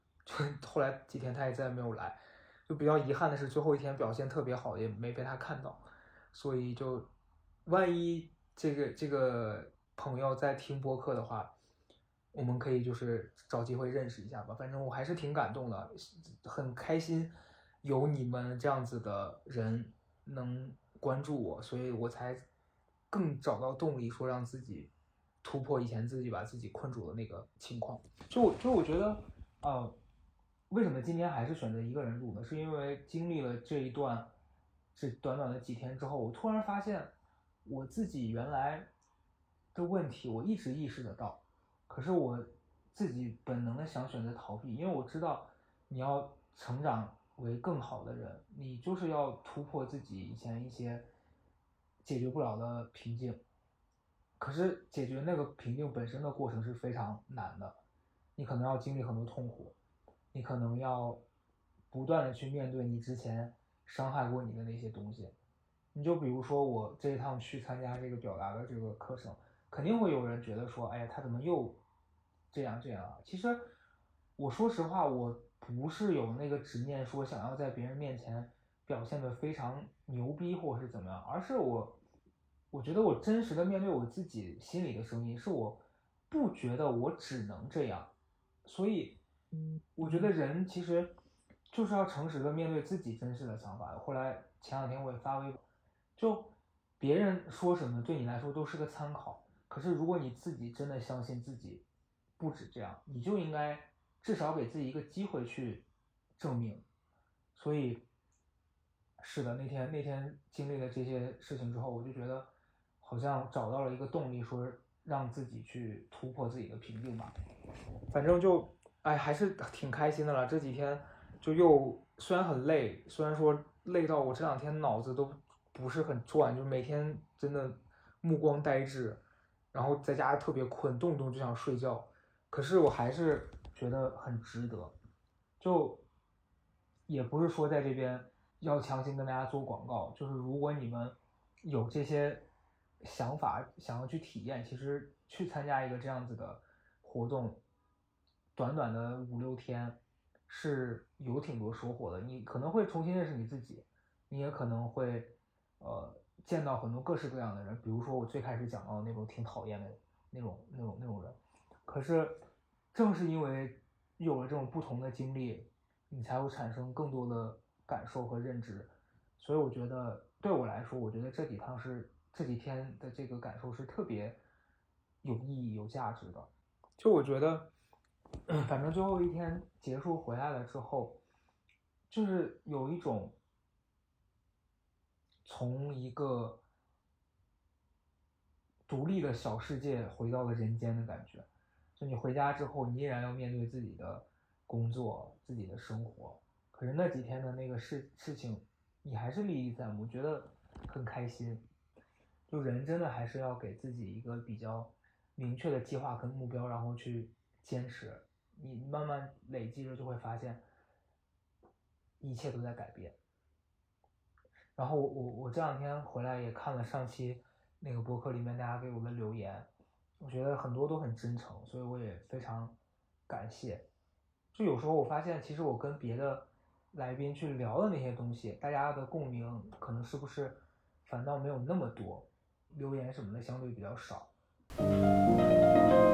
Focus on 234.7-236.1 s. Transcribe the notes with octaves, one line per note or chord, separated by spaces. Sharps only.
G2 D3 G3 D#5
F5
A#2 F3 A#3 D4
D#5
D#5
F5
A2 F3 C4 D#4 D#5
C5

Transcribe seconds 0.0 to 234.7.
就后来几天他也再也没有来。就比较遗憾的是，最后一天表现特别好，也没被他看到。所以就万一这个这个朋友在听播客的话。我们可以就是找机会认识一下吧，反正我还是挺感动的，很开心有你们这样子的人能关注我，所以我才更找到动力，说让自己突破以前自己把自己困住的那个情况。就我就我觉得，呃，为什么今天还是选择一个人录呢？是因为经历了这一段这短短的几天之后，我突然发现我自己原来的问题，我一直意识得到。可是我自己本能的想选择逃避，因为我知道你要成长为更好的人，你就是要突破自己以前一些解决不了的瓶颈。可是解决那个瓶颈本身的过程是非常难的，你可能要经历很多痛苦，你可能要不断的去面对你之前伤害过你的那些东西。你就比如说我这一趟去参加这个表达的这个课程。肯定会有人觉得说，哎呀，他怎么又这样这样啊？其实我说实话，我不是有那个执念，说想要在别人面前表现的非常牛逼或者是怎么样，而是我我觉得我真实的面对我自己心里的声音，是我不觉得我只能这样，所以我觉得人其实就是要诚实的面对自己真实的想法。后来前两天我也发微博，就。别人说什么对你来说都是个参考，可是如果你自己真的相信自己不止这样，你就应该至少给自己一个机会去证明。所以，是的，那天那天经历了这些事情之后，我就觉得好像找到了一个动力，说让自己去突破自己的瓶颈吧。反正就哎，还是挺开心的了。这几天就又虽然很累，虽然说累到我这两天脑子都。不是很转，就每天真的目光呆滞，然后在家特别困，动不动就想睡觉。可是我还是觉得很值得，就也不是说在这边要强行跟大家做广告，就是如果你们有这些想法想要去体验，其实去参加一个这样子的活动，短短的五六天是有挺多收获的。你可能会重新认识你自己，你也可能会。呃，见到很多各式各样的人，比如说我最开始讲到那种挺讨厌的那种、那种、那种人，可是正是因为有了这种不同的经历，你才会产生更多的感受和认知。所以我觉得对我来说，我觉得这几趟是这几天的这个感受是特别有意义、有价值的。就我觉得，反正最后一天结束回来了之后，就是有一种。从一个独立的小世界回到了人间的感觉，你回家之后，你依然要面对自己的工作、自己的生活。可是那几天的那个事事情，你还是历历在目，觉得很开心。就人真的还是要给自己一个比较明确的计划跟目标，然后去坚持。你慢慢累积着，就会发现一切都在改变。然后我我我这两天回来也看了上期那个博客里面大家给我的留言，我觉得很多都很真诚，所以我也非常感谢。就有时候我发现，其实我跟别的来宾去聊的那些东西，大家的共鸣可能是不是反倒没有那么多，留言什么的相对比较少。